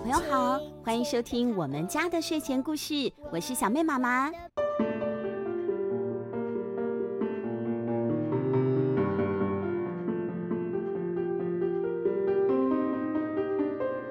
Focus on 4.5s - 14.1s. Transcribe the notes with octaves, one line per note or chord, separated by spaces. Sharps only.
D5
A3
D5
G4
F4
G3
A#2
G3
A#3
G3
A#3
G3
A3
A#2
A#2
A#2
D#3
C3
C3
D#3
G2
G2
G2
F4
F3
A3
F3
A3
G4
F3
G4
F3
G4
A#4
G3
G4
C4
D#4
D#4
D#4
G4
D4
C5